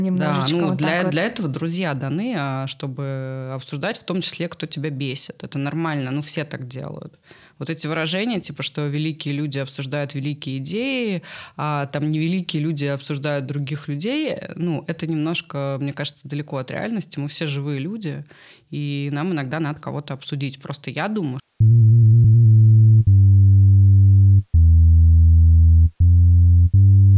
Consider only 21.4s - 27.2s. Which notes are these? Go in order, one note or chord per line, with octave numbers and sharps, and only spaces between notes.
A2
A#2
A2
A#2
A2
A#2
A2
A#2
A2
G2
E2
F2
G2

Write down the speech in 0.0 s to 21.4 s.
немножечко. Да, ну вот для, вот. для этого друзья даны, а, чтобы обсуждать в том числе, кто тебя бесит. Это нормально, ну все так делают вот эти выражения, типа, что великие люди обсуждают великие идеи, а там невеликие люди обсуждают других людей, ну, это немножко, мне кажется, далеко от реальности. Мы все живые люди, и нам иногда надо кого-то обсудить. Просто я думаю,